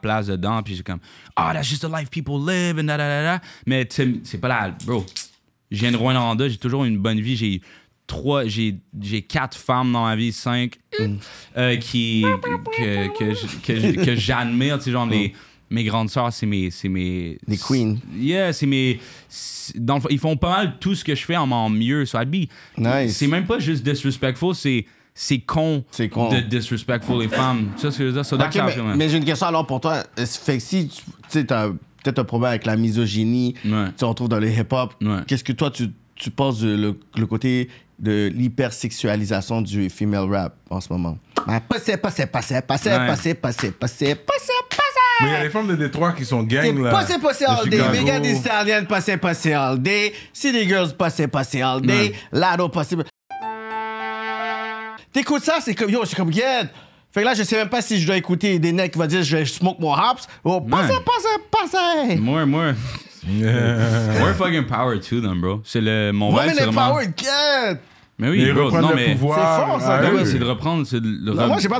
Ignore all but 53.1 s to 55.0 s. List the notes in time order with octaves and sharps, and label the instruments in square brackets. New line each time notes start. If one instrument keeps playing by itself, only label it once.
[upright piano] G5
[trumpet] A3 [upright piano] A5
[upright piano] A5
G5
G5
F5
G5